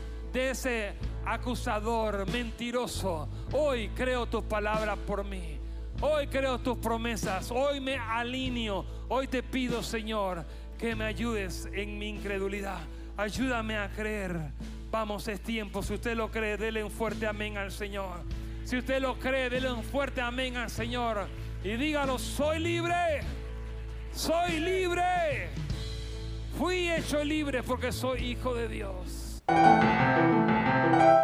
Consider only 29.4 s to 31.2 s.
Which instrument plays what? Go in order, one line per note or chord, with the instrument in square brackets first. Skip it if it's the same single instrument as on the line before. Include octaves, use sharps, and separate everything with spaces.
[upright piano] E3 [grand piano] F#5
[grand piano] G5
[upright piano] A3 [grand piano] F#5
[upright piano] C2
C3
E3
A3
C2
C3
E3
[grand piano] F#5
E5 G5